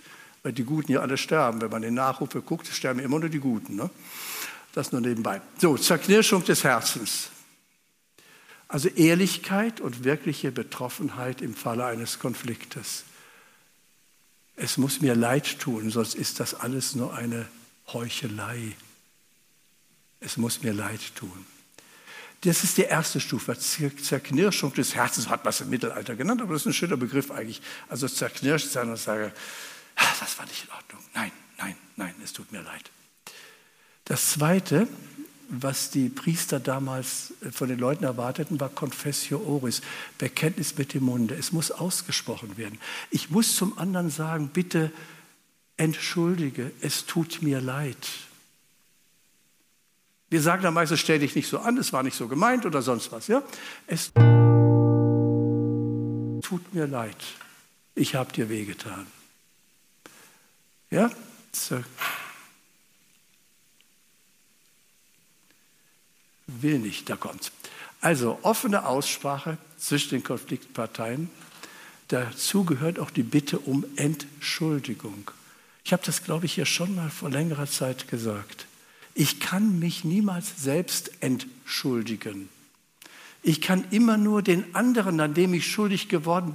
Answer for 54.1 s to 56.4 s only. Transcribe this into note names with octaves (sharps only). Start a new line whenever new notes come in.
A#2 D4